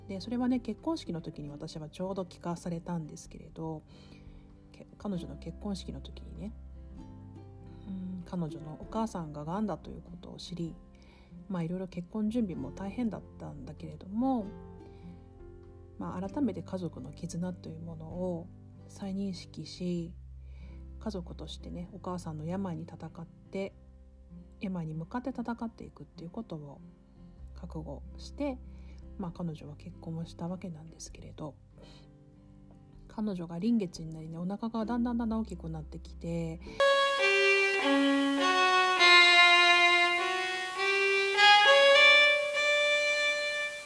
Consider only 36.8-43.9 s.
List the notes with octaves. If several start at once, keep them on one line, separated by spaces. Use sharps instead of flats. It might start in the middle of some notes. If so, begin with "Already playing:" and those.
Already playing: C#5
G4
C#4
F#4
F4
F#4
G4
G#4
C#5
D5
D5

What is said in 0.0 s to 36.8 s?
でそれはね結婚式の時に私はちょうど聞かされたんですけれど彼女の結婚式の時にねうん彼女のお母さんががんだということを知りまあいろいろ結婚準備も大変だったんだけれども、まあ、改めて家族の絆というものを再認識し家族としてねお母さんの病に戦って病に向かって戦っていくっていうことを覚悟してまあ、彼女は結婚をしたわけなんですけれど彼女が臨月になりねお腹がだんだんだんだん大きくなってきて